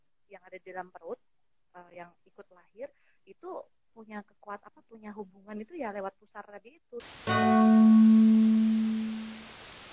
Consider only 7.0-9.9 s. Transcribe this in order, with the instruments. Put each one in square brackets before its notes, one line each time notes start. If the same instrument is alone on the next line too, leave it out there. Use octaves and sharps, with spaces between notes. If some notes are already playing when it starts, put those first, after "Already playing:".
[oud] A3 F#4 D#5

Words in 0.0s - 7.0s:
yang ada di dalam perut uh, yang ikut lahir itu punya kekuat apa punya hubungan itu ya lewat pusar tadi itu.